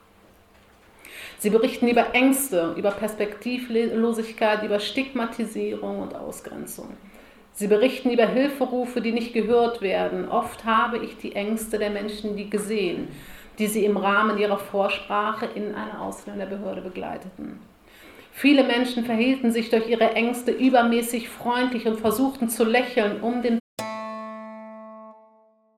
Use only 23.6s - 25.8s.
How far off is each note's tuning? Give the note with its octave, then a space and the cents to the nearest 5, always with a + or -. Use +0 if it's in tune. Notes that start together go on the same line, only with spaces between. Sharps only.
A3 -5